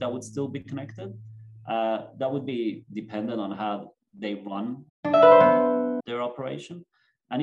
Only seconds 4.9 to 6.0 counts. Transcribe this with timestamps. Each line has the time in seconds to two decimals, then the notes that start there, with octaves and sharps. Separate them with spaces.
5.04 D4
5.13 E5
5.22 B4
5.31 C5
5.40 B3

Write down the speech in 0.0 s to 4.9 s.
that would still be connected. Uh, that would be dependent on how they run